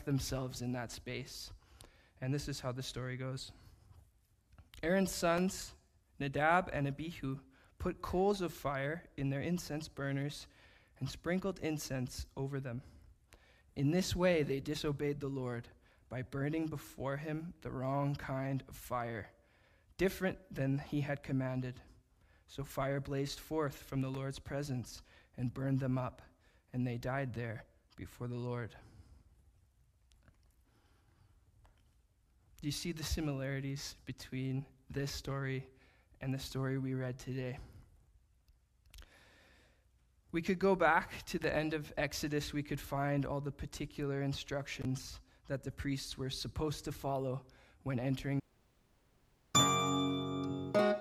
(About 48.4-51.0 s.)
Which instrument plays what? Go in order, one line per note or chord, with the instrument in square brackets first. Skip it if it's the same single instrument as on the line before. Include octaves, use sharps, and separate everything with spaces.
[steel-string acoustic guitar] F#2 C#3 [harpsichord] D6
[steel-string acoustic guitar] G#3 F#4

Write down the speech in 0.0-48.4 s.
themselves in that space. And this is how the story goes. Aaron's sons, Nadab and Abihu, put coals of fire in their incense burners and sprinkled incense over them. In this way, they disobeyed the Lord by burning before him the wrong kind of fire, different than he had commanded. So fire blazed forth from the Lord's presence and burned them up, and they died there before the Lord. Do you see the similarities between this story and the story we read today? We could go back to the end of Exodus. We could find all the particular instructions that the priests were supposed to follow when entering